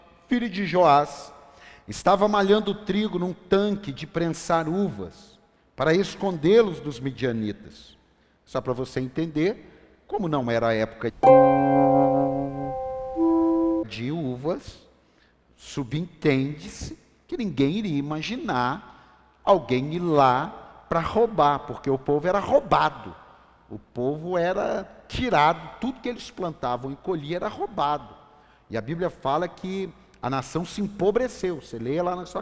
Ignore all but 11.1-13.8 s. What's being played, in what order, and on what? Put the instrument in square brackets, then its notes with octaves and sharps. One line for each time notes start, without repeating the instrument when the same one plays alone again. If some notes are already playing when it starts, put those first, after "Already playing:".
[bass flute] C#3 [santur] C5 G5
[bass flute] E4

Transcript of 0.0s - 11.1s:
filho de Joás, estava malhando trigo num tanque de prensar uvas para escondê-los dos midianitas. Só para você entender, como não era a época